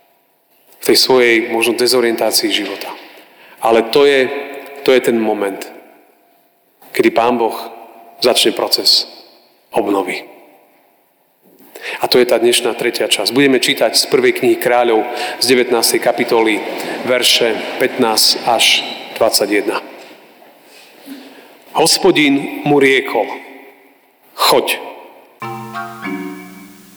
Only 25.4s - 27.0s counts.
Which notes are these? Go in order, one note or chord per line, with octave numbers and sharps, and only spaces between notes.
B2 A3 F4 G5 A#5 E6
F5 G5 C#6 D#6 F6 G6
F#3 G#3 C#4 D4 F#4